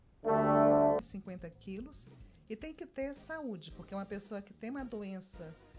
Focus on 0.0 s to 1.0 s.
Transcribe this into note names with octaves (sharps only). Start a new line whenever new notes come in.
D2 D3 G3 A3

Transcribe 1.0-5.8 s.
de 50 quilos, e tem que ter saúde, porque uma pessoa que tem uma doença,